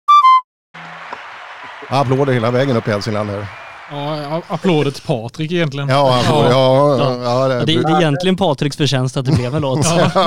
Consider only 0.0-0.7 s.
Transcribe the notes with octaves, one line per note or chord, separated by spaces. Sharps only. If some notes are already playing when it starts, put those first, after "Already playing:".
D6
C6